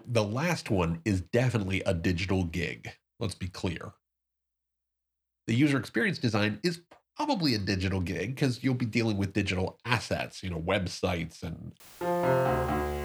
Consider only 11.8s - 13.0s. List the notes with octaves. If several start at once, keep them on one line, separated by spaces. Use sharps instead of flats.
F3
C3
D2
D2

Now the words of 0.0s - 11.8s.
the last one is definitely a digital gig. Let's be clear the user experience design is probably a digital gig because you'll be dealing with digital assets, you know, websites and